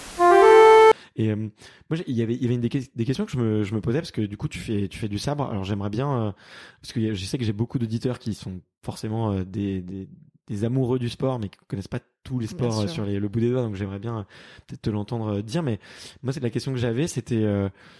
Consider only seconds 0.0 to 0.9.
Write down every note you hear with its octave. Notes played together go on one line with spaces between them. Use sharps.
F4
G4
A4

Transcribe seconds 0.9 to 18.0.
Et euh, moi, il y avait il y avait une des, des questions que je me je me posais parce que du coup tu fais tu fais du sabre. Alors j'aimerais bien euh, parce que je sais que j'ai beaucoup d'auditeurs qui sont forcément euh, des, des des amoureux du sport mais qui connaissent pas tous les sports euh, sur les, le bout des doigts. Donc j'aimerais bien euh, peut-être te l'entendre dire. Mais moi, c'est la question que j'avais, c'était euh,